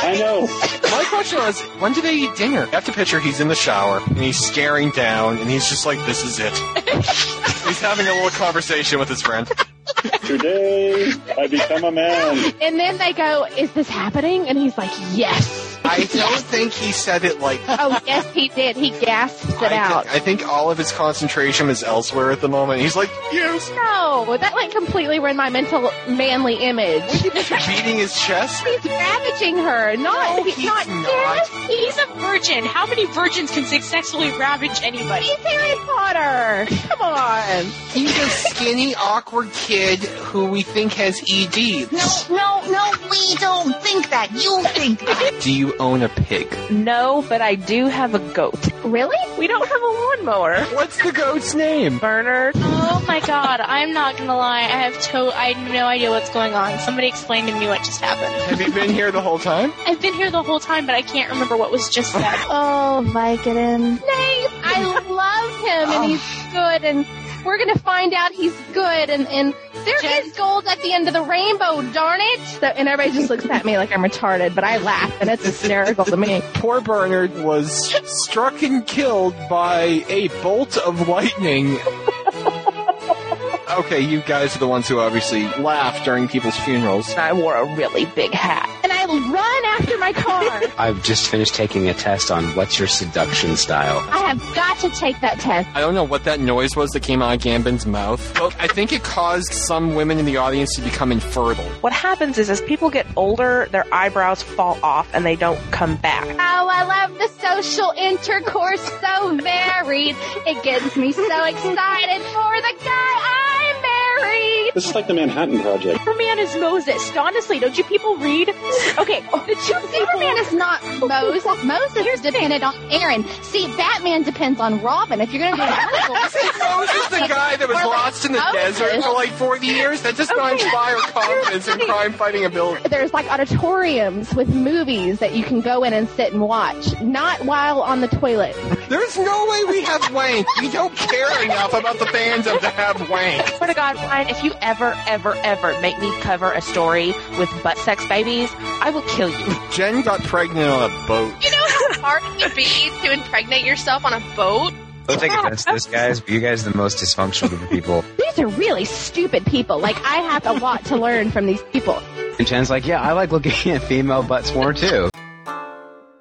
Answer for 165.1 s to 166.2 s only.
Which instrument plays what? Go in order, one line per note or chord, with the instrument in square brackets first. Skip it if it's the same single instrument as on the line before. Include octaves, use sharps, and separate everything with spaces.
[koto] E3 D5
[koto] C#4 D4 C5 [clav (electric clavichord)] F4 A4 D5